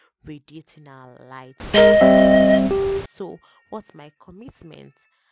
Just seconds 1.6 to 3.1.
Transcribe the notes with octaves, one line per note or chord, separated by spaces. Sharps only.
G#3 A#4 D#5
G3 C4 E5
G4